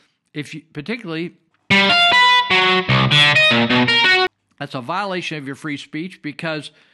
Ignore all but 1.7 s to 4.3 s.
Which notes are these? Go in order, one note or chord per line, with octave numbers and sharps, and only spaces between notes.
G3
F5
B4
F#3
C2
D3
D#5
A#2
B2
A#4
F#4